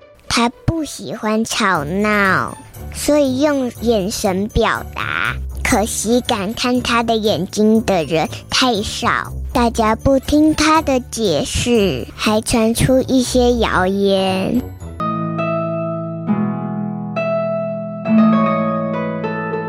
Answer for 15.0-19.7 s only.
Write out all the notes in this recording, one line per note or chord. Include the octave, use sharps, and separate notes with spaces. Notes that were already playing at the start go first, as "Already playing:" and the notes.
Already playing: A2 E3 D#5
E5
B2 G#3 B3
E5
G#2 E3 A3 E5
D#5
C#5
D#5
B4
A4
A4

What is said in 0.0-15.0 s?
他不喜欢吵闹，所以用眼神表达。可惜敢看他的眼睛的人太少，大家不听他的解释，还传出一些谣言。